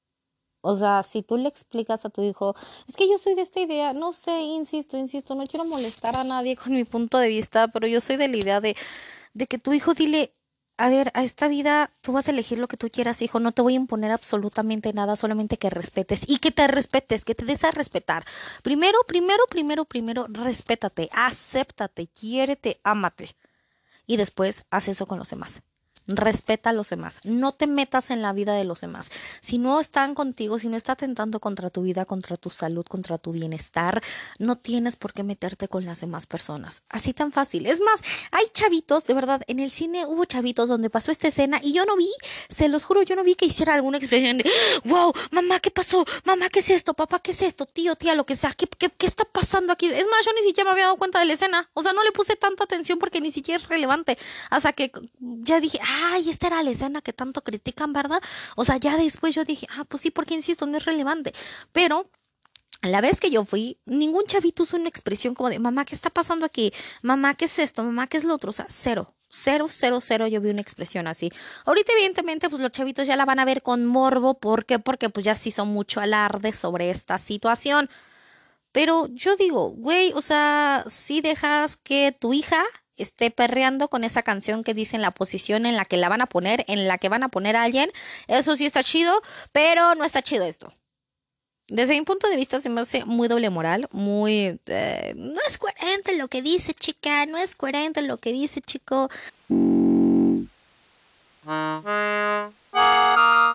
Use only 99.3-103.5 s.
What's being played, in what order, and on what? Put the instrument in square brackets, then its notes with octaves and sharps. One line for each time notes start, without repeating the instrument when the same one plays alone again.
[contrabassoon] F#1
[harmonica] D#3
G#3
A#3 G#4 F#5
A#3 D#6 F6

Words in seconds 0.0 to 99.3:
O sea, si tú le explicas a tu hijo, es que yo soy de esta idea, no sé, insisto, insisto, no quiero molestar a nadie con mi punto de vista, pero yo soy de la idea de, de que tu hijo dile, a ver, a esta vida tú vas a elegir lo que tú quieras, hijo, no te voy a imponer absolutamente nada, solamente que respetes y que te respetes, que te des a respetar. Primero, primero, primero, primero, respétate, acéptate, quiérete, ámate. Y después haz eso con los demás. Respeta a los demás. No te metas en la vida de los demás. Si no están contigo, si no está atentando contra tu vida, contra tu salud, contra tu bienestar, no tienes por qué meterte con las demás personas. Así tan fácil. Es más, hay chavitos, de verdad, en el cine hubo chavitos donde pasó esta escena y yo no vi, se los juro, yo no vi que hiciera alguna expresión de, wow, mamá, ¿qué pasó? Mamá, ¿qué es esto? Papá, ¿qué es esto? Tío, tía, lo que sea. ¿Qué, qué, qué está pasando aquí? Es más, yo ni siquiera me había dado cuenta de la escena. O sea, no le puse tanta atención porque ni siquiera es relevante. Hasta que ya dije, ay, esta era la escena que tanto critican, ¿verdad? O sea, ya después yo dije, ah, pues sí, porque insisto, no es relevante. Pero la vez que yo fui, ningún chavito usó una expresión como de, mamá, ¿qué está pasando aquí? Mamá, ¿qué es esto? Mamá, ¿qué es lo otro? O sea, cero. Cero, cero, cero, yo vi una expresión así. Ahorita, evidentemente, pues los chavitos ya la van a ver con morbo. ¿Por qué? Porque pues ya se hizo mucho alarde sobre esta situación. Pero yo digo, güey, o sea, si dejas que tu hija esté perreando con esa canción que dice en la posición en la que la van a poner, en la que van a poner a alguien, eso sí está chido, pero no está chido esto. Desde mi punto de vista se me hace muy doble moral, muy... Eh, no es coherente lo que dice chica, no es coherente lo que dice chico,